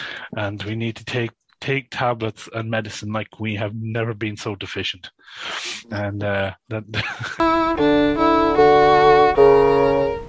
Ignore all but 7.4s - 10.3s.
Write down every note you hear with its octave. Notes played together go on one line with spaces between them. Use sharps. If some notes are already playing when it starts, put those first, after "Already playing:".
Already playing: E4
D3 D4
D3 E4
D3 F#4
C#3 A#4